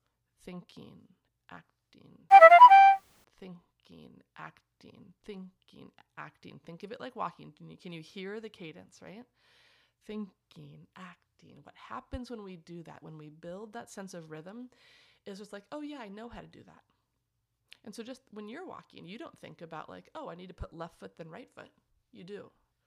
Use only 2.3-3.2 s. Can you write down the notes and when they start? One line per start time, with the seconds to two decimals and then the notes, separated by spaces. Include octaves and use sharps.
2.31 G5
2.40 E5
2.50 F5
2.60 B5
2.69 G5